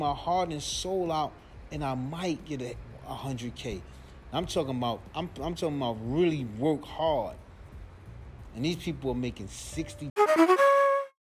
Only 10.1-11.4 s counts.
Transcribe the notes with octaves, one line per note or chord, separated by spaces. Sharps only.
G#4
D#5
E4
F#4
C#5